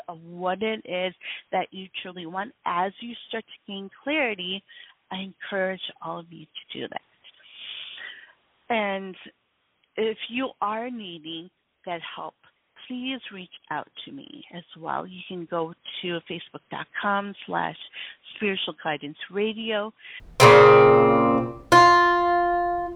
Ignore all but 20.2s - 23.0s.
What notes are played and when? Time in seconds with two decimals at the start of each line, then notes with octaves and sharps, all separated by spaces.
20.40 A#2 C#3 C4
21.72 F4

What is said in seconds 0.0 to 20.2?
of what it is that you truly want, as you start to gain clarity, I encourage all of you to do that. And if you are needing that help, please reach out to me as well. You can go to facebook.com slash spiritual guidance radio